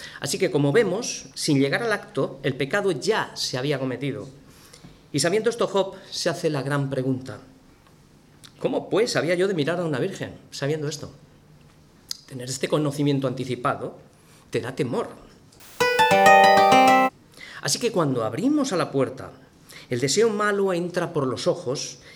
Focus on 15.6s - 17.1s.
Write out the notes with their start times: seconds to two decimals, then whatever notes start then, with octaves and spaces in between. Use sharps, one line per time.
15.80 B4
15.99 A5
16.11 G3
16.26 D#5
16.44 B5
16.57 G4
16.72 C4
16.87 E5